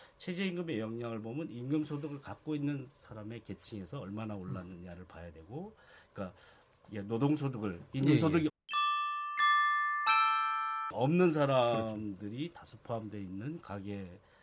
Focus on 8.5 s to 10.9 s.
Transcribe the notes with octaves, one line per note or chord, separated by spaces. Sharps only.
D6 A6 E7 G7
D6 A6 C7
A5 E6 G6 D7 G7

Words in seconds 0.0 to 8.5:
최저임금의 영향을 보면 임금 소득을 갖고 있는 사람의 계층에서 얼마나 올랐느냐를 봐야 되고, 그러니까 노동 소득을 임금 예, 소득이 예.